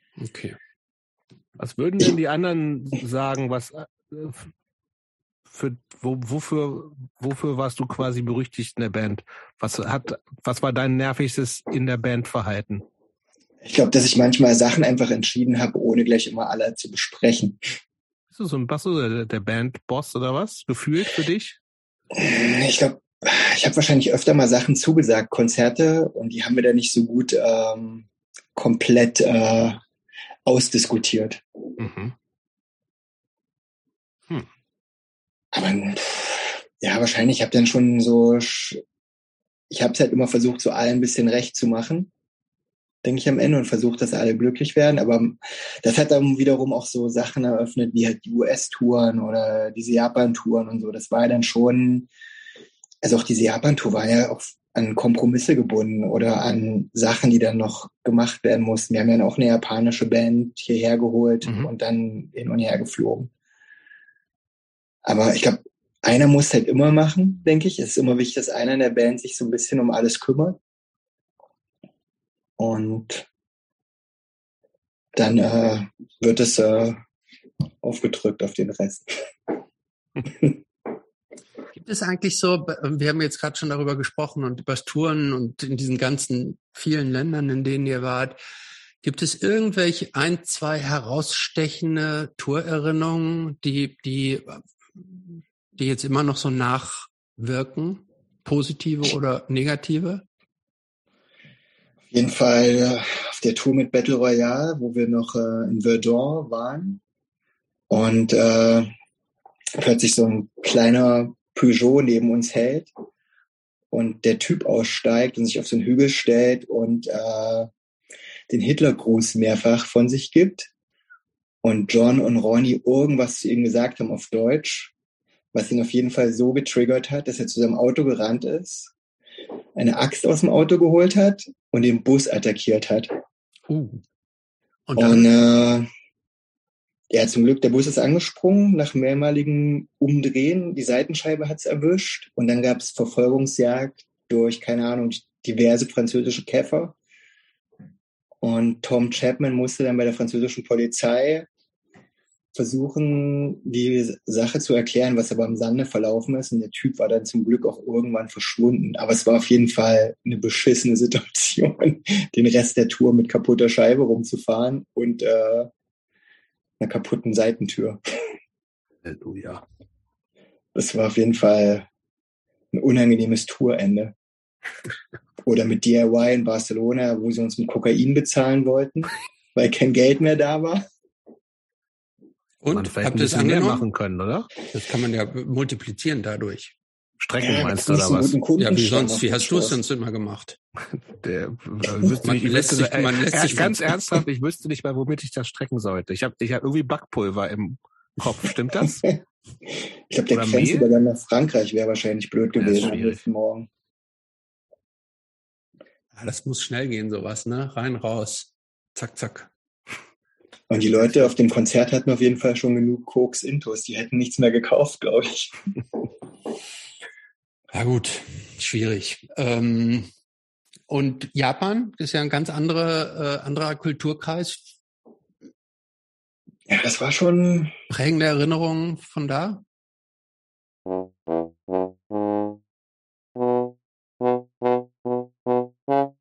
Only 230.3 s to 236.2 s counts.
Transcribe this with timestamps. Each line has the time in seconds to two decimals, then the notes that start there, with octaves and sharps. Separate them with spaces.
230.86 F#2
231.27 E2
231.69 F#2
232.11 G#2
233.37 B2
234.21 B2
234.62 B2
235.05 B2
235.46 B2
235.88 C#3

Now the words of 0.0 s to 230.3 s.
Okay. Was würden denn die anderen sagen, was äh, für wo, wofür wofür warst du quasi berüchtigt in der Band? Was hat was war dein nervigstes in der Band Verhalten? Ich glaube, dass ich manchmal Sachen einfach entschieden habe, ohne gleich immer alle zu besprechen. Bist du so ein Basso, der, der Bandboss oder was? Gefühlt für dich? Ich glaube, ich habe wahrscheinlich öfter mal Sachen zugesagt, Konzerte, und die haben wir dann nicht so gut ähm, komplett äh, ausdiskutiert. Mhm. Hm. Aber ja, wahrscheinlich, ich habe dann schon so, ich habe es halt immer versucht, so allen ein bisschen recht zu machen denke ich, am Ende und versucht, dass alle glücklich werden. Aber das hat dann wiederum auch so Sachen eröffnet, wie halt die US-Touren oder diese Japan-Touren und so. Das war ja dann schon, also auch diese Japan-Tour war ja auch an Kompromisse gebunden oder an Sachen, die dann noch gemacht werden mussten. Wir haben ja auch eine japanische Band hierher geholt mhm. und dann hin und her geflogen. Aber ich glaube, einer muss halt immer machen, denke ich. Es ist immer wichtig, dass einer in der Band sich so ein bisschen um alles kümmert. Und dann äh, wird es äh, aufgedrückt auf den Rest. Gibt es eigentlich so, wir haben jetzt gerade schon darüber gesprochen und über Touren und in diesen ganzen vielen Ländern, in denen ihr wart, gibt es irgendwelche ein, zwei herausstechende Tourerinnerungen, die, die, die jetzt immer noch so nachwirken? Positive oder negative? jeden Fall äh, auf der Tour mit Battle Royale, wo wir noch äh, in Verdun waren. Und äh, plötzlich so ein kleiner Peugeot neben uns hält und der Typ aussteigt und sich auf so einen Hügel stellt und äh, den Hitlergruß mehrfach von sich gibt. Und John und Ronnie irgendwas zu ihm gesagt haben auf Deutsch, was ihn auf jeden Fall so getriggert hat, dass er zu seinem Auto gerannt ist eine Axt aus dem Auto geholt hat und den Bus attackiert hat. Uh. Und, und äh, ja, zum Glück, der Bus ist angesprungen nach mehrmaligen Umdrehen. Die Seitenscheibe hat es erwischt und dann gab es Verfolgungsjagd durch, keine Ahnung, diverse französische Käfer. Und Tom Chapman musste dann bei der französischen Polizei versuchen, die Sache zu erklären, was aber im Sande verlaufen ist. Und der Typ war dann zum Glück auch irgendwann verschwunden. Aber es war auf jeden Fall eine beschissene Situation, den Rest der Tour mit kaputter Scheibe rumzufahren und äh, einer kaputten Seitentür. Halleluja. Das war auf jeden Fall ein unangenehmes Tourende. Oder mit DIY in Barcelona, wo sie uns mit Kokain bezahlen wollten, weil kein Geld mehr da war. Und man habt ihr es angenommen? machen können, oder? Das kann man ja multiplizieren dadurch. Strecken ja, meinst du oder was? Ja, wie sonst? Wie hast du es sonst immer gemacht? Der, äh, man, nicht, lässt sich, äh, man lässt sich ganz ernsthaft. Ich wüsste nicht mal, womit ich das strecken sollte. Ich habe, ich habe irgendwie Backpulver im Kopf. Stimmt das? ich glaube, der Grenzübergang nach Frankreich wäre wahrscheinlich blöd gewesen am nächsten Morgen. Ja, das muss schnell gehen, sowas, ne? Rein, raus. Zack, zack. Und die Leute auf dem Konzert hatten auf jeden Fall schon genug Koks Intos. Die hätten nichts mehr gekauft, glaube ich. Ja gut, schwierig. Ähm, und Japan ist ja ein ganz andere, äh, anderer Kulturkreis. Ja, das war schon prägende Erinnerungen von da.